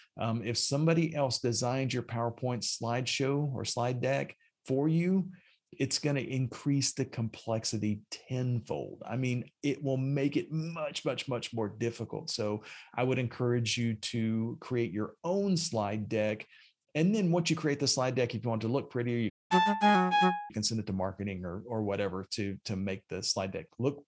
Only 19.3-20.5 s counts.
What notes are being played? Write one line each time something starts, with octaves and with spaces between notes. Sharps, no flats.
F#3 A5
G#3
G#3 G#5
F#3
G#5
F#3